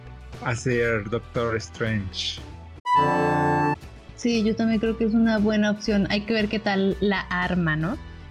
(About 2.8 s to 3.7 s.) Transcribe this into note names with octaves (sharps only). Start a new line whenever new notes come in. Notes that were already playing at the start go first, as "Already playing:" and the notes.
B5
F2 D3 A5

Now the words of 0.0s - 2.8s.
hacer Doctor Strange.